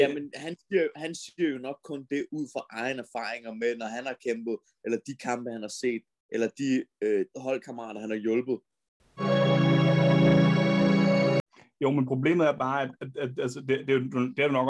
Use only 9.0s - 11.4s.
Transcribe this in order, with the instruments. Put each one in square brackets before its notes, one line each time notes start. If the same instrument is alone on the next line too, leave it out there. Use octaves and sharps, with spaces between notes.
[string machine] C#3 E3 G3 C#5 C#6